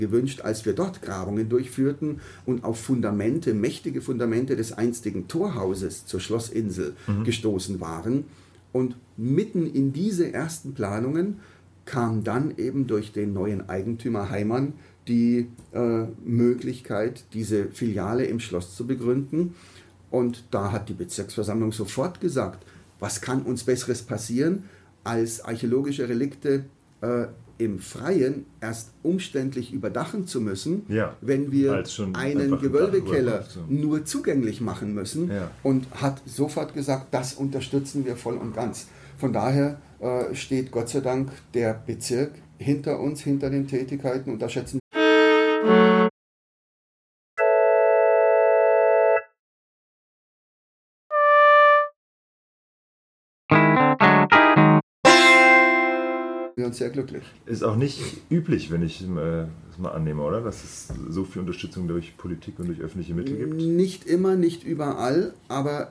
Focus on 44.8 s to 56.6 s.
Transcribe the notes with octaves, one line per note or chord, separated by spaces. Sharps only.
D#4 A4
F#3 A3
A4 B4 C#5 E5 A5
D5
D#3 G#3 E4
D3 C4
D3 F#3 G#3 A3
D#4 E4 G4 G#4 A#4
D#3 F#3 G#3 D#4
C4 E4 F4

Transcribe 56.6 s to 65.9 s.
wir uns sehr glücklich. Ist auch nicht üblich, wenn ich äh, das mal annehme, oder? Dass es so viel Unterstützung durch Politik und durch öffentliche Mittel gibt. Nicht immer, nicht überall, aber